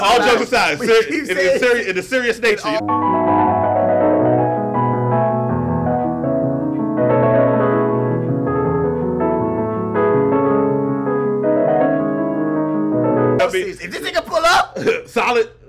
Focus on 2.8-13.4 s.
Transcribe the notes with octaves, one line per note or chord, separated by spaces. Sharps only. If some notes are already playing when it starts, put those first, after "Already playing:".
Already playing: G#2
B3 A5 C#6
G#5 B5
F#3
E5 G#5
G#2 G#5 B5
F#5 A5
G#2
E5 G#5
B3 D#5 F#5
C#5 E5
F#3
B4 D#5
D#4 A4 C#5
C#5 E5
B2
D#5 F#5
B3 E5 G#5
G#3
B2 G#5 B5
B2
A3 E5 G#5
B2
E2
E2
B3 D#5 F#5
E3
C#3 C#5 E5
C#3
D#4
A3
B2 B4 D#5
A4 C#5
B2
C#5 E5
C#4 B4 D#5
A4 C#5
A3
G#4 B4
E4
B2
E3
C#3
E2 G#4
A4
E2 G#4
A4
B3
F#3
E4 A4
A2
A3
F#3
E4 G#4 B4
C#3
C#4 A4
G#4
G#3
A4
C#3
C#3
B3 G#4 B4
G#3
D#4 B4 D#5
C#5 E5
D#3
D#5 F#5
C#4 C#5 E5
G#3
E4
D#3
D#4
G#3
B2 B4 D#5
A4 C#5
B2
G#4 B4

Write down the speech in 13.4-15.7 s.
all what I mean? If this nigga pull up, Solid.